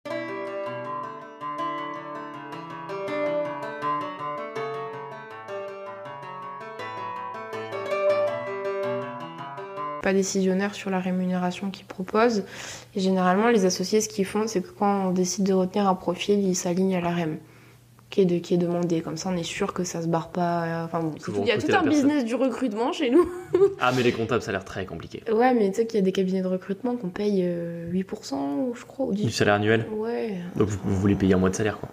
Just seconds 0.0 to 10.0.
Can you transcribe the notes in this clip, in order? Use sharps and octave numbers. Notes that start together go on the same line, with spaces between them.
D4
B2 E4
G3
G3
B2
D3
A3
A3
D3
D3 E4
F#3
D3
A3
C#3
E3
C#3
G3
C#3 D4
E3
C#3
A3
D3
F#3
D3
A3
C#3 A4
F#3
C#3
A3
A2
G3
G3
A2
C#3
F#3
C#3
A3
A2 B4
F#3
A2
A3
A2 A4
G3 C#5
C#5
G3 D5
A2 D5
B2 E5
G3
G3
B2
C#3
E3
C#3
G3
D3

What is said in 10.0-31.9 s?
pas décisionnaire sur la rémunération qu'ils proposent. Et généralement les associés ce qu'ils font, c'est que quand on décide de retenir un profil, ils s'alignent à la REM. Qui est, de, qui est demandé. Comme ça, on est sûr que ça se barre pas. euh, Enfin bon, tout- il y a tout un personne. business du recrutement chez nous. Ah, mais les comptables, ça a l'air très compliqué. Ouais, mais tu sais qu'il y a des cabinets de recrutement qu'on paye euh, 8%, je crois, ou Du 10%. salaire annuel Ouais, Donc vous, vous voulez payer un mois de salaire, quoi.